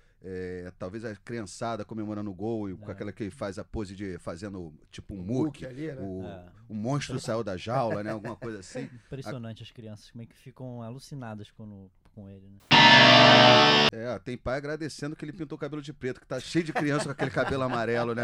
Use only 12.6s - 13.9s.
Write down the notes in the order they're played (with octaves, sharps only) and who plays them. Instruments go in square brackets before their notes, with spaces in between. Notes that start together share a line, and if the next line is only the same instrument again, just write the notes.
[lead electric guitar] B2 A#5 [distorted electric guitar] D3 A3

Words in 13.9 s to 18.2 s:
É, tem pai agradecendo que ele pintou o cabelo de preto, que tá cheio de criança com aquele cabelo amarelo, né?